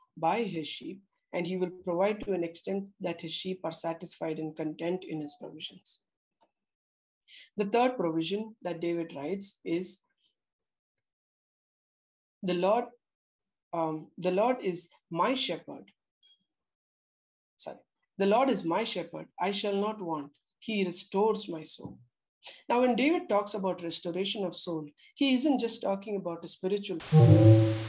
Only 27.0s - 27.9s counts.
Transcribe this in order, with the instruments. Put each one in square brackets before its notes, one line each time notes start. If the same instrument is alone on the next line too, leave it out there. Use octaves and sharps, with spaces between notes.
[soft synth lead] D#3
A#2
G#2
A2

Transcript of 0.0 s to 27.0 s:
by his sheep, and he will provide to an extent that his sheep are satisfied and content in his provisions. The third provision that David writes is the Lord, um, the Lord is my shepherd. Sorry, the Lord is my shepherd; I shall not want. He restores my soul. Now, when David talks about restoration of soul, he isn't just talking about a spiritual